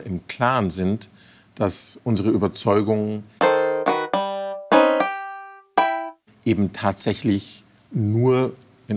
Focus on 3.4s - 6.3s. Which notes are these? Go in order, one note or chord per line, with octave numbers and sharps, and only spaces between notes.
D#3 A4 C5
D#3 F#4 B4
G3
C4 C#4 D#4 B4
G4
E4 G5 B5